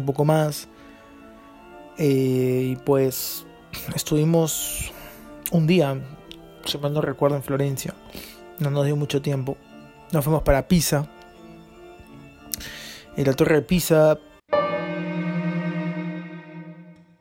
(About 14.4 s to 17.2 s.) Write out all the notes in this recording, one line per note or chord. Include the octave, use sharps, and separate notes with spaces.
E3 F3 D#4 D5